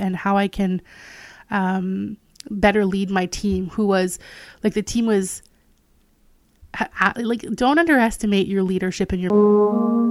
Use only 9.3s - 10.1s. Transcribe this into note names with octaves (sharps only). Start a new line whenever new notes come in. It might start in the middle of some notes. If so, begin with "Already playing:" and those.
Already playing: G#3
A#3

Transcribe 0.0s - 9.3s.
and how I can um, better lead my team who was like the team was like don't underestimate your leadership in your